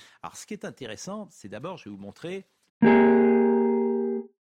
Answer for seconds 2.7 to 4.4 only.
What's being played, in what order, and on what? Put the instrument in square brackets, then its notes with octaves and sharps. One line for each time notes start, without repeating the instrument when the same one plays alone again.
[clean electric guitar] A#3 G4 G#4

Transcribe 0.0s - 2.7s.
Alors, ce qui est intéressant, c'est d'abord, je vais vous montrer,